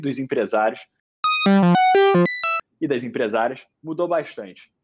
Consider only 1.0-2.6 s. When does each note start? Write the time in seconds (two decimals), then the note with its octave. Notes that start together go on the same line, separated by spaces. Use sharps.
1.24 D#6
1.46 G3
1.62 F3
1.75 F#5
1.95 G4
2.14 F3
2.26 B6
2.44 E5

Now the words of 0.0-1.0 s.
dos empresários